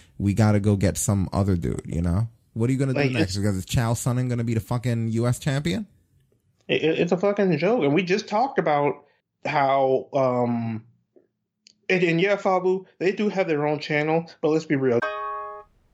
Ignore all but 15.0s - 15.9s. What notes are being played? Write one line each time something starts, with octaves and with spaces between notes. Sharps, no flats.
G#4 D#5 C#6 G6